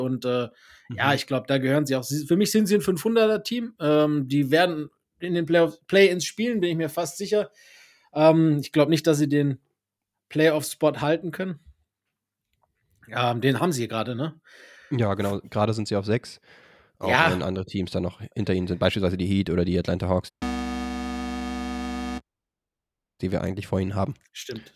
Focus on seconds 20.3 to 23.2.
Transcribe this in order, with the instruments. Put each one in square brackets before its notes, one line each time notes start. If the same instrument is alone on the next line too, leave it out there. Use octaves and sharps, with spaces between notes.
[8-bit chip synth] C2 B3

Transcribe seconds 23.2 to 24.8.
die wir eigentlich vor ihnen haben. Stimmt.